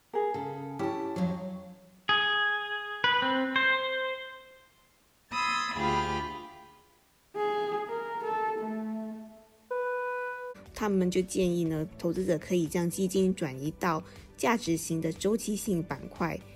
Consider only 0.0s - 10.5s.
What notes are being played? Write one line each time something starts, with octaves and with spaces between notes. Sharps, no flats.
G#4 A#4
C#3 A4
C#4 E4 G4 A5
F2 F#3 C#5
G#4
B4
C4
C5
B5 C6 D#6 E6 G#6 A6
D2 F4 G4 G#4 B5 F6
G#4
A#4
A4
A3
B4